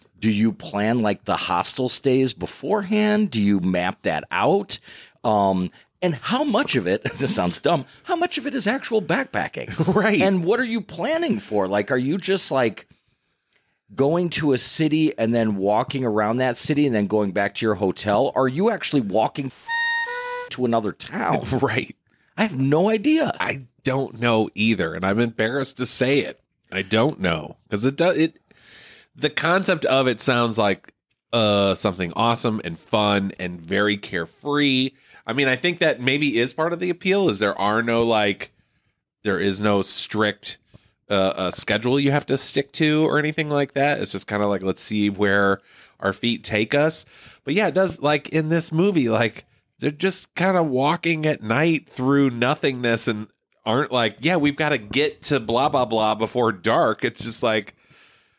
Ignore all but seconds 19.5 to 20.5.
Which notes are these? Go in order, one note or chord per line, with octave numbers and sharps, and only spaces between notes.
A#5
B4